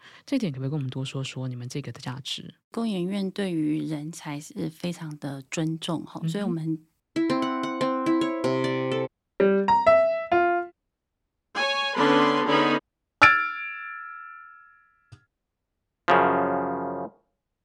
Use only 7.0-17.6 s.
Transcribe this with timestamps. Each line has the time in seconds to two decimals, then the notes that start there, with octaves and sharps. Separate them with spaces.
7.16 E4
7.30 C4
7.42 F#5
7.63 F#5
7.81 C4
8.06 E4
8.21 C#5
8.44 C3
8.64 D5
8.91 A4
9.40 G3
9.68 A#5
9.87 E5
10.32 F4
11.55 C#5 G#5
11.96 D3 B3 C#4 D4 B4 C6
12.47 D3 B3 C#4 D#4 G#4 B5
13.22 E6 F6 G#6 A6 D7
16.08 F#2 C#3 F3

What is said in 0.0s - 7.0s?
这一点可不可以跟我们多说说你们这个的价值？工研院对于人才是非常的尊重哈，所以我们。